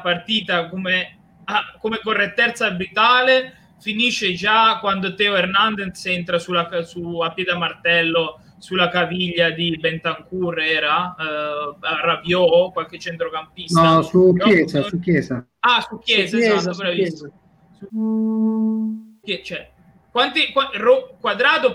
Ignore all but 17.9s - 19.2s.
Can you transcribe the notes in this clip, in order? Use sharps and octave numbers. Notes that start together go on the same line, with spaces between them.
A3